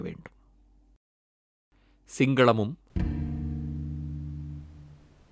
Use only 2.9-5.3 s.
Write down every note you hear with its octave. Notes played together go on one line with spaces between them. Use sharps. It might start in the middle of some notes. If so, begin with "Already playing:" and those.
D#2 D3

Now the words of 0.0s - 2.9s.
வேண்டும். சிங்களமும்